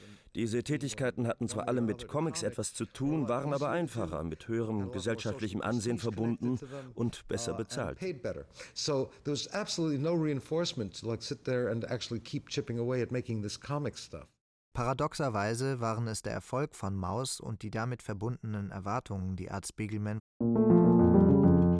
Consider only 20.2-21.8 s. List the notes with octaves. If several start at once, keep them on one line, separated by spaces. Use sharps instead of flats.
A#2
A3
F3
A#2
F2
G3
C#3
F2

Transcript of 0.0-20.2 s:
Diese Tätigkeiten hatten zwar alle mit Comics etwas zu tun, waren aber einfacher, mit höherem gesellschaftlichem Ansehen verbunden und besser bezahlt. So there was absolutely no reinforcement to like sit there and actually keep chipping away at making this comic stuff. Paradoxerweise waren es der Erfolg von Maus und die damit verbundenen Erwartungen, die Art Spiegelman